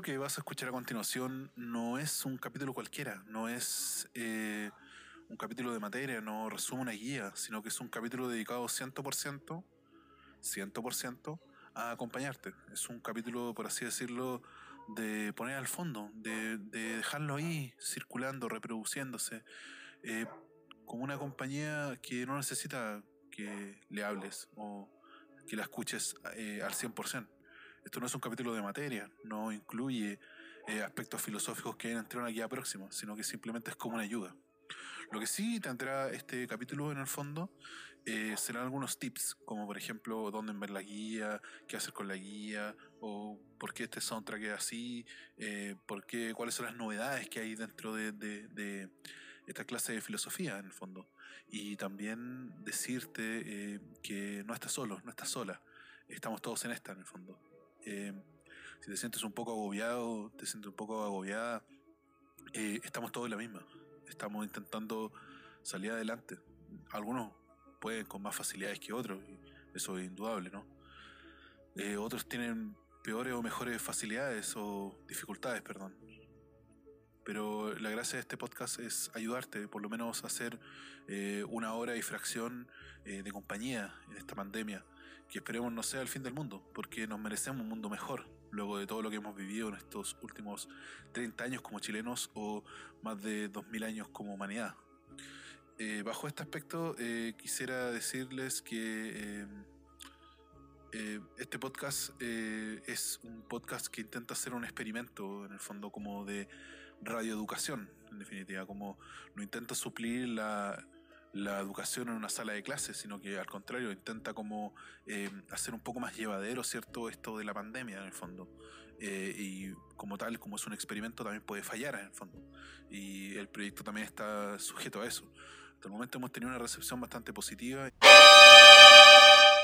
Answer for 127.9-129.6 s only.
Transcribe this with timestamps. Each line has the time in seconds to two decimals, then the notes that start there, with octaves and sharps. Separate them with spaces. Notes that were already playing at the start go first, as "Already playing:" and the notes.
128.01 D5 G5 D#6